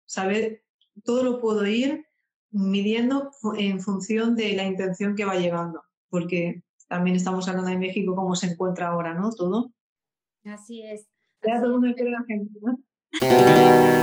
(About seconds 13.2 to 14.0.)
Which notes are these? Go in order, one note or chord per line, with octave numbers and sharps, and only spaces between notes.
C3
B2
G3
D#3
B2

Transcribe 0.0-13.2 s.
Saber, todo lo puedo ir midiendo en función de la intención que va llegando, porque también estamos hablando de México, cómo se encuentra ahora, ¿no? Todo. Así es. Ya todo el mundo quiere Argentina.